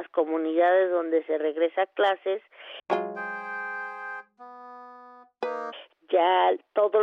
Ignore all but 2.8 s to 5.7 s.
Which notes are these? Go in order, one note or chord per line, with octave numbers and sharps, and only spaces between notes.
F#3 G#3 F4
G#4 C5 G5
B3
A#3 D#4 B4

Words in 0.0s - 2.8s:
las comunidades donde se regresa a clases,